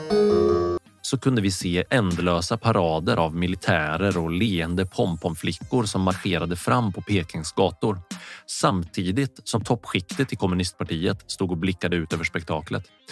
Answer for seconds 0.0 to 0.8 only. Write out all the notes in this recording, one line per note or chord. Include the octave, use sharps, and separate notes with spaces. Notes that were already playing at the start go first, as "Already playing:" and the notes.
Already playing: D#3
G#3 F#5
F2
F2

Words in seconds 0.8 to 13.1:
så kunde vi se ändlösa parader av militärer och leende pompomflickor som marscherade fram på Pekings gator. Samtidigt som toppskiktet i kommunistpartiet stod och blickade ut över spektaklet.